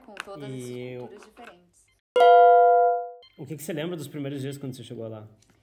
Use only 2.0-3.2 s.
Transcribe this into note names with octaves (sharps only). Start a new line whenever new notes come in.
B4 F5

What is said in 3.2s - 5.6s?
O que, que você lembra dos primeiros dias quando você chegou lá?